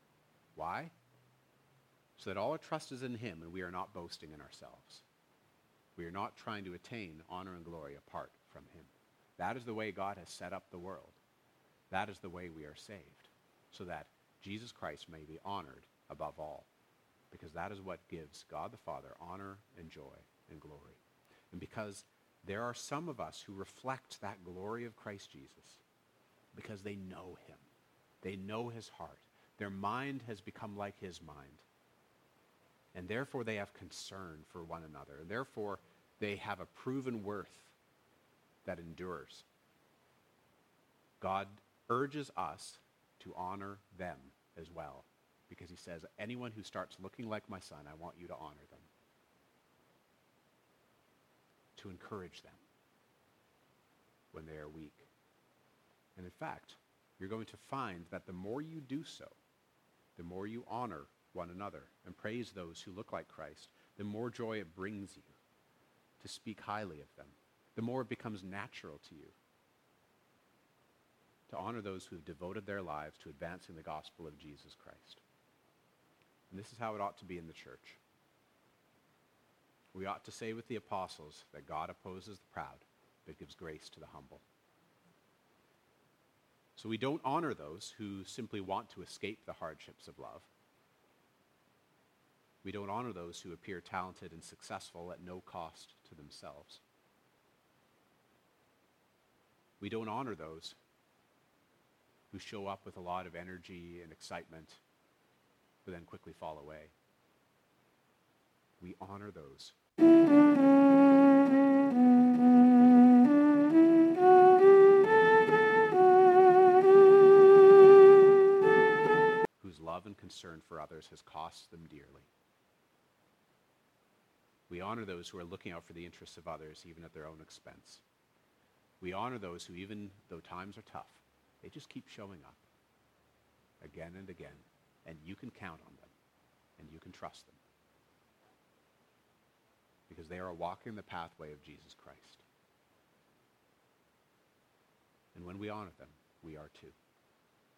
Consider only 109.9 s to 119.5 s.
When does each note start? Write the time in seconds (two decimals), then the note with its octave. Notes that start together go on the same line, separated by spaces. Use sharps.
110.00 E4
110.30 D4
110.60 C#4
111.50 C#4
111.94 B3
112.38 B3
113.28 D4
113.73 E4
114.18 F#4
114.62 G4
115.07 A4
115.51 A4
115.96 F#4
116.85 G4
118.64 A4
119.08 A4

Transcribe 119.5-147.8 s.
whose love and concern for others has cost them dearly. We honor those who are looking out for the interests of others, even at their own expense. We honor those who, even though times are tough, they just keep showing up again and again, and you can count on them, and you can trust them because they are walking the pathway of Jesus Christ. And when we honor them, we are too.